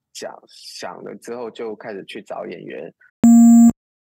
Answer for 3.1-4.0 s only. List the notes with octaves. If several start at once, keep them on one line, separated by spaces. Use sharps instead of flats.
A#3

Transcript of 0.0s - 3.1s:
想想了之后，就开始去找演员。